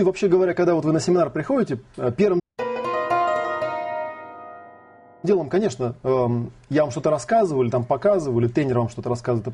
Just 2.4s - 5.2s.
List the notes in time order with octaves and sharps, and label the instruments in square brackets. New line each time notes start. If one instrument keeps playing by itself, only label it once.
[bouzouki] A#3 [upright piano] B4
[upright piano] B4
[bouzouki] F4
[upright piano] D#5
[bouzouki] F4 [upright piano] F5
[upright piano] D#5
[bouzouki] A#4
[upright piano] D#5
[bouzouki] D#4